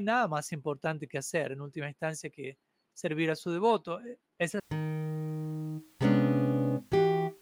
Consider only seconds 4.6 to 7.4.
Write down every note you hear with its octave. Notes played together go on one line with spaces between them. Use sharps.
D#3
C3 G#3 A#3 B3 C#4 D4
E3 F#4 G4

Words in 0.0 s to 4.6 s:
nada más importante que hacer, en última instancia, que servir a su devoto. Esa